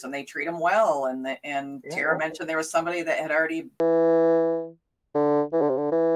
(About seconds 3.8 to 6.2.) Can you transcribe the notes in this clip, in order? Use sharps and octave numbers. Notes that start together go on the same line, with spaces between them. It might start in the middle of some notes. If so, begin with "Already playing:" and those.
Already playing: E3
D3
E3
D3
C3
D3
E3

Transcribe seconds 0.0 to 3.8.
and they treat them well. And the, and Tara mentioned there was somebody that had already